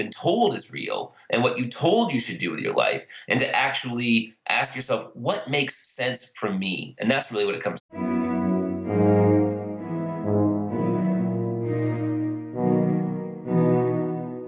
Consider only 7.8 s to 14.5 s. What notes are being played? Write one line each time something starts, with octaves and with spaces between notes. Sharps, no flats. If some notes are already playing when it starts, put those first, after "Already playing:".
F#2 F#3 B3 E4
F#2
G#2 F#3 A#3 D#4
E3 G#3 B3 E4
G#2
A#2 D#3 F#3 B3 E4
A#2
A#2 A#3 D#4
B2 D#3 F#3 A#3
B2 E3 B3 D#4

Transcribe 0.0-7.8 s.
been told is real and what you told you should do with your life, and to actually ask yourself what makes sense for me, and that's really what it comes